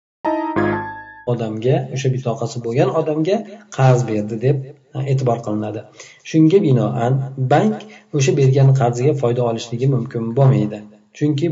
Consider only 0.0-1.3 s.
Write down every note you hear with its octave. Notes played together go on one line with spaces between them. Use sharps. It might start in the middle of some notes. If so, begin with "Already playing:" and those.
D#4 E4 D#5 A5 A#5
G#1 G#2 D#4 F4 D#5 G#6
A5